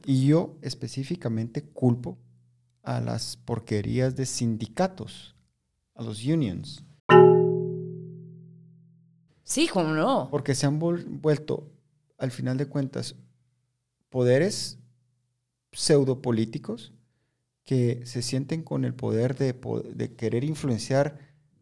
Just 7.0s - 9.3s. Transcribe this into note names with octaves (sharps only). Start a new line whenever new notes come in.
B2 E3 A#3 F#4 G#4 G#5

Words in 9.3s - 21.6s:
Sí, cómo no. Porque se han vuelto, al final de cuentas, poderes pseudopolíticos que se sienten con el poder de, de querer influenciar